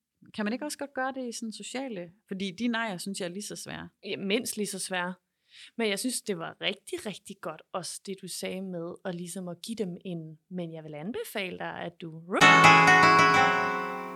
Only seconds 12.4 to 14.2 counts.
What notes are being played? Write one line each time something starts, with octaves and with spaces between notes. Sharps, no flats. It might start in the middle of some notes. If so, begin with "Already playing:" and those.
E3 G#3 C#4 E4 F#4 A4
E4 G#4
F#4
E4
E4
F#3 C4 E4